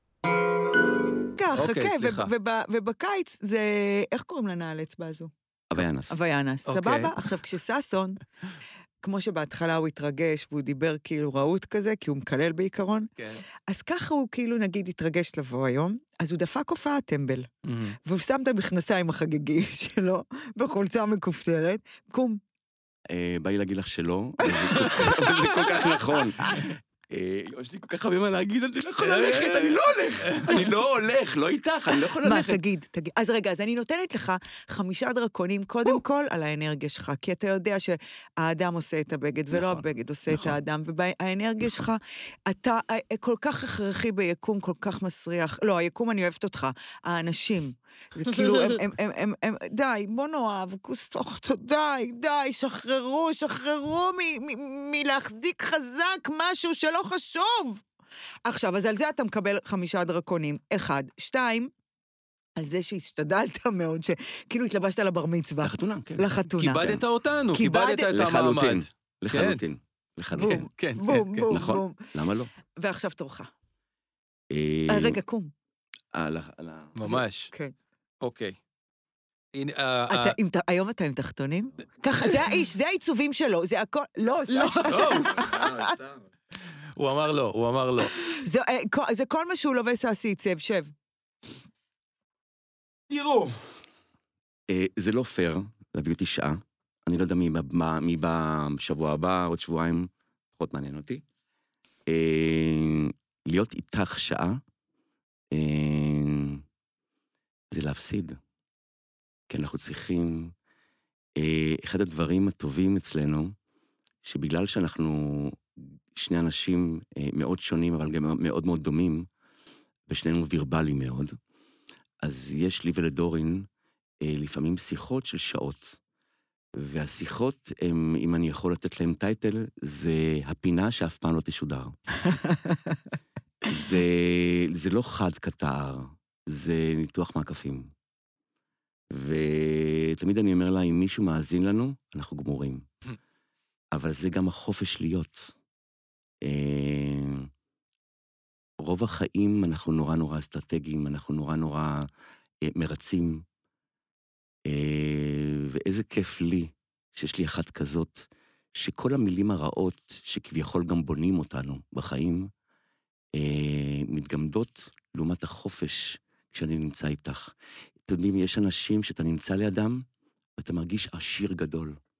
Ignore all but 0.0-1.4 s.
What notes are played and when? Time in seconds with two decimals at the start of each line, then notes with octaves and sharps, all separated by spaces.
0.24 F3 G#4 B4 B5
0.74 G1 F#6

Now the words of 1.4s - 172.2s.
רגע, אוקיי, חכה, סליחה. וב- וב- ובקיץ זה... איך קוראים לנעל אצבע הזו? אביינס. הוויאנס, אוקיי. סבבה? עכשיו, כשששון, כמו שבהתחלה הוא התרגש והוא דיבר כאילו רהוט כזה, כי הוא מקלל בעיקרון, כן. אז ככה הוא כאילו נגיד התרגש לבוא היום, אז הוא דפק הופעה טמבל, מהמם. והוא שם את המכנסיים החגיגי שלו בחולצה מכופתרת, קום. אה, בא לי להגיד לך שלא, אבל זה כל כך נכון. אה, יש לי כל כך הרבה מה להגיד, אני לא יכול ללכת, אני לא הולך. אני לא הולך, לא איתך, אני לא יכול מה, ללכת. תגיד, תגיד. אז רגע, אז אני נותנת לך חמישה דרקונים, קודם כל, על האנרגיה שלך, כי אתה יודע שהאדם עושה את הבגד, ולא נכון, הבגד עושה את נכון. האדם, והאנרגיה שלך, אתה אה, כל כך הכרחי ביקום, כל כך מסריח. לא, היקום, אני אוהבת אותך. האנשים, זה כאילו, הם, הם, הם, הם, הם, די, בוא נאהב, כוסות, די, די, שחררו, שחררו מלהחזיק חזק משהו שלא חשוב. עכשיו, אז על זה אתה מקבל חמישה דרקונים. אחד. שתיים, על זה שהשתדלת מאוד, שכאילו התלבשת לבר מצווה. לחתונה, כן. לחתונה. כיבדת אותנו, כיבדת- את לחלוטין. המעמד. לחלוטין. לחלוטין. בום, כן, בום, כן, בום, נכון. בום. למה לא? ועכשיו תורך. אה, אה, רגע, קום. ממש. כן. אוקיי. אה, אתה אה, היום אתה עם תחתונים? ככה, זה האיש, זה העיצובים שלו, זה הכל, לא, זה- הוא אמר לא, הוא אמר לא. זה, אה, כל- זה כל מה שהוא לובש ססי עיצב, שב. תראו. אה, זה לא פייר להביא אותי שעה. אני לא יודע מי בא- מה- מי בא בשבוע הבא, עוד שבועיים, פחות מעניין אותי. אה, להיות איתך שעה, זה להפסיד. כי אנחנו צריכים... אחד הדברים הטובים אצלנו, שבגלל שאנחנו שני אנשים אה, מאוד שונים, אבל גם מאוד מאוד דומים, ושנינו וירבליים מאוד, אז יש לי ולדורין אה, לפעמים שיחות של שעות. והשיחות, הם, אם אני יכול לתת להם טייטל, זה הפינה שאף פעם לא תשודר. זה, זה לא חד קטר, זה ניתוח מעקפים. ותמיד אני אומר לה, אם מישהו מאזין לנו, אנחנו גמורים. אבל זה גם החופש להיות. אה, רוב החיים אנחנו נורא נורא אסטרטגיים, אנחנו נורא נורא אה, מרצים. אה, ואיזה כיף לי שיש לי אחת כזאת, שכל המילים הרעות שכביכול גם בונים אותנו בחיים, מתגמדות לעומת החופש כשאני נמצא איתך. אתם יודעים, יש אנשים שאתה נמצא לידם, ואתה מרגיש עשיר גדול,